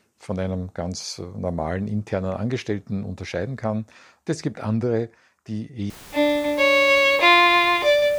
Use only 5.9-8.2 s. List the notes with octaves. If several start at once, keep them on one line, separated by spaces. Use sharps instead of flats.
D4
C#5
F4
D5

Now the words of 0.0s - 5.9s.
von einem ganz normalen internen Angestellten unterscheiden kann. Und es gibt andere, die